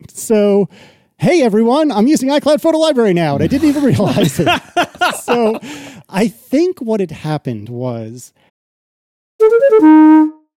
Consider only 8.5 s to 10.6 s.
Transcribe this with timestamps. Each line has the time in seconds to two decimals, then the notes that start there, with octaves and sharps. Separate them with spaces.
9.40 A4
9.50 A#4
9.61 C#5
9.71 A4
9.81 D#4